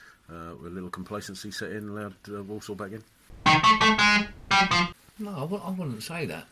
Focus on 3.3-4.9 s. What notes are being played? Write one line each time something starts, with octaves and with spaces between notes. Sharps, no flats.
D#3
A3
A3
G#3
G3
F3